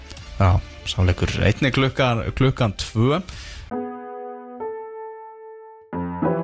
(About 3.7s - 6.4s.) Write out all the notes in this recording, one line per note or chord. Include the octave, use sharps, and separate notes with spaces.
B3 G#4
A4
F2
E3 F3 E4 G4 B4 C#5